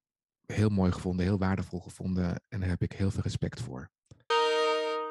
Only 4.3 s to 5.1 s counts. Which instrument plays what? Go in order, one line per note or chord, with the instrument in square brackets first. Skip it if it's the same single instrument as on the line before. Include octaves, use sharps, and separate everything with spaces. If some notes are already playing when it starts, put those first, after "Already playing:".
Already playing: [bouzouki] D#4 [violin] A#4